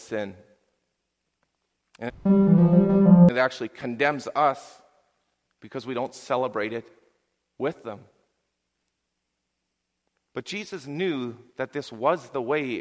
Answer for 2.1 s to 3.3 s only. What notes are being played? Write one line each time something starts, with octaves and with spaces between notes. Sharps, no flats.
G3
E3
F3
G3
G3
F3